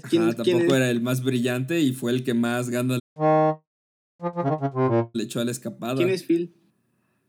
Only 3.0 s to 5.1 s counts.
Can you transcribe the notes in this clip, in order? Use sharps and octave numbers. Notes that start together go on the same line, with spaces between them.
D#3
F3
F3
C#3
D#3
C#3
C3
A#2